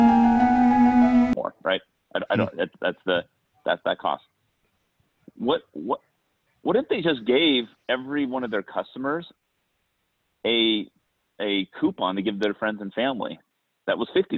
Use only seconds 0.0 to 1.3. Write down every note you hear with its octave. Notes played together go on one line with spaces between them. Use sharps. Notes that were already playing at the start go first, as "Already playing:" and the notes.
Already playing: A#3 F5 G#5
G5
F#5
B3 F#5
G5
G#5
F#5
E5